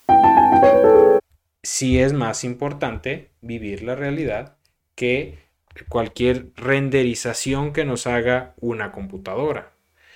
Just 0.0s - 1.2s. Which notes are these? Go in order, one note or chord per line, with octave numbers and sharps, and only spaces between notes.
G5
A5
G#5
G5
C#5
B4
A4
G#4